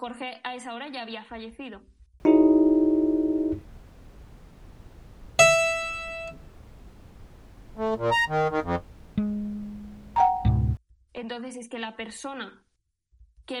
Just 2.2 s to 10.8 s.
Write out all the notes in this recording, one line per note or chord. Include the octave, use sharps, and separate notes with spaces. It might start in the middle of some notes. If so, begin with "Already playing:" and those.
D#4 E4 F#4 G#4 C#5
E5
A3
A#2
A#5
D#3
D#3
F2
G#3
F#5 G5 A#5
C#2 G#2 B2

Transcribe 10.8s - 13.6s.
Entonces es que la persona que